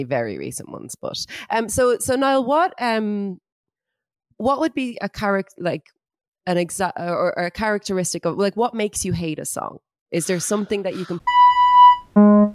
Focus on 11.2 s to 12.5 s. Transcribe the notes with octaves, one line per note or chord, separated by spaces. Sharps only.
B5
G#3